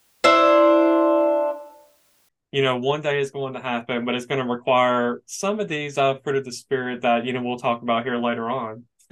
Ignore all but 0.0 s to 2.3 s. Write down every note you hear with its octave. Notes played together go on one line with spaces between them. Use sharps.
D4 E4 C5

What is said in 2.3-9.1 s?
you know one day is going to happen, but it's going to require some of these uh, fruit of the spirit that you know we'll talk about here later on.